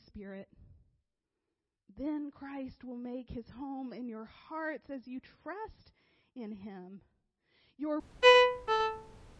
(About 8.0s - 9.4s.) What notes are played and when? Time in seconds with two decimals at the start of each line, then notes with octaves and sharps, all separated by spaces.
8.23 B4
8.68 A4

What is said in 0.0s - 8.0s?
Spirit. Then Christ will make his home in your hearts as you trust in him. Your